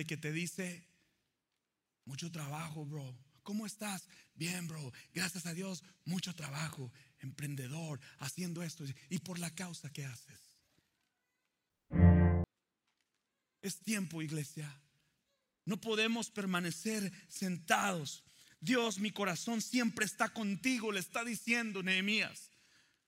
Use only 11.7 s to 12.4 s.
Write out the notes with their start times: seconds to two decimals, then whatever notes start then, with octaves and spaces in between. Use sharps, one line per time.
11.92 F2 D3 F3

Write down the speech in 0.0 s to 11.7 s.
que te dice, mucho trabajo, bro. ¿Cómo estás? Bien, bro. Gracias a Dios, mucho trabajo. Emprendedor, haciendo esto. Y por la causa que haces.